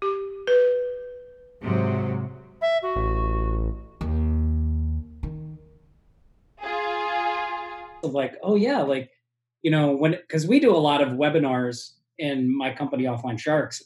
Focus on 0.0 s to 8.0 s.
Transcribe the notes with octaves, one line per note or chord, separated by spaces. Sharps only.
G4
B4
G#2 C3 F#3
E5
F#4
A1
D#2
D#3
F4 G#4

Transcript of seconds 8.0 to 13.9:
Of like, oh yeah, like you know when because we do a lot of webinars in my company offline sharks